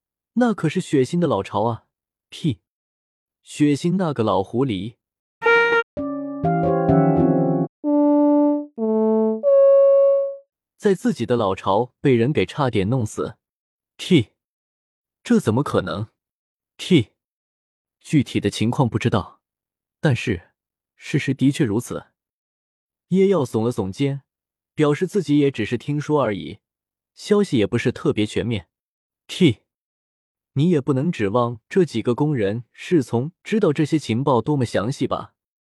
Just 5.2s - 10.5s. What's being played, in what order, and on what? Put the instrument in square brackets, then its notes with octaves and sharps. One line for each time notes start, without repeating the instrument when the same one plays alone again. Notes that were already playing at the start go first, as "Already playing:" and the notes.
[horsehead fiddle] A#4
[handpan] C#4 D5
E3 G4 F5
G4 C5 C#5
D#3 F3 C#4 G4 E5 F#5
C4 D#4 F4 C#5
[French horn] D4
A3
C#5